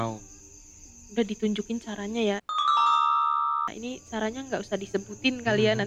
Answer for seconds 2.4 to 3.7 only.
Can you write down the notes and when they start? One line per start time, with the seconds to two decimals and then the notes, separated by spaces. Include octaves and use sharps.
2.49 D#6
2.58 D6
2.68 E6
2.77 A#5
2.86 D#6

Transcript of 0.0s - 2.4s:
Mau. Udah ditunjukin caranya ya.